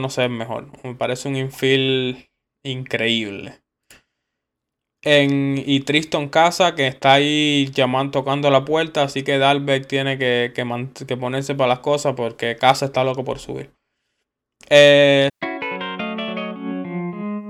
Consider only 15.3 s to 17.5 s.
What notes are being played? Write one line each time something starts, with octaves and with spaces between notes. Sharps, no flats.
C#4 E4 F#4
A4 B4
F#3
A#4 C5
A3 D#5 F5
D5 E5
F#3
C#5 D#5
C#4
F3
G#3